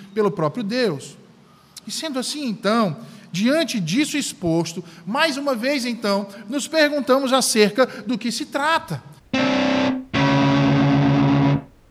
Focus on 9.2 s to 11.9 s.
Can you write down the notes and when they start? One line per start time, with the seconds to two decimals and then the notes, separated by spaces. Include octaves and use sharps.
9.34 C4 D4
10.14 D2 C#3